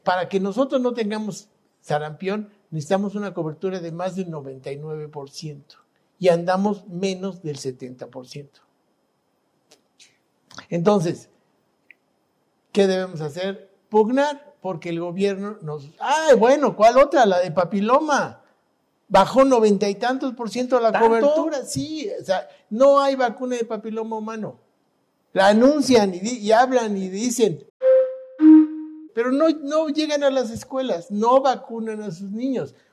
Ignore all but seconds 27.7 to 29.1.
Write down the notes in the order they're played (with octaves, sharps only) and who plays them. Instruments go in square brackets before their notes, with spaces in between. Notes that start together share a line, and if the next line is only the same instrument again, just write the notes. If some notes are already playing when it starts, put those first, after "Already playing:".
[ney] C5
D#4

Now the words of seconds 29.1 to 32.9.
pero no, no llegan a las escuelas, no vacunan a sus niños.